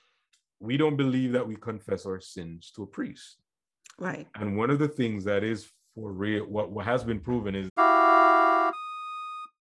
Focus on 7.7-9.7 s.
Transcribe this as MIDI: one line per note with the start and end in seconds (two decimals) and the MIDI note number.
7.78 8.69 64
7.78 8.69 66
7.78 8.69 67
7.78 8.69 77
8.73 9.45 87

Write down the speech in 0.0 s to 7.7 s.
We don't believe that we confess our sins to a priest. Right. And one of the things that is for real, what, what has been proven is